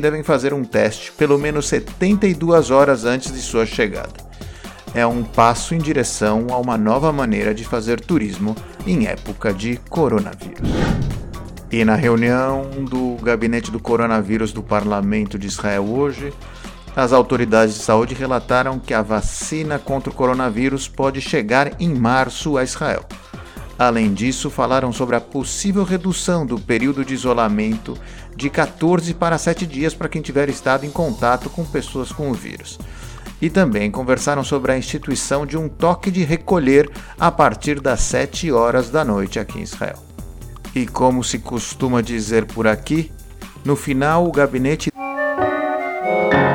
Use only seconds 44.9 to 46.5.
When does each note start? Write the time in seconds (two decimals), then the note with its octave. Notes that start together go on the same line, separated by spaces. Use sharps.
44.96 C#4 G5
45.16 D5
45.38 D4 F#4 D#5
45.78 F5
46.02 F3 F#3 G#3 F#5
46.31 F#1 C#3 A6